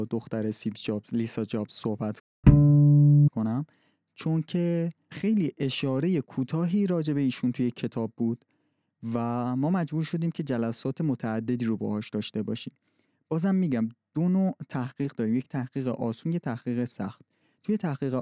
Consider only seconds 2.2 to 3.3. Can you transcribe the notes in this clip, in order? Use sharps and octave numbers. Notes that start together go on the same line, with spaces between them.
D3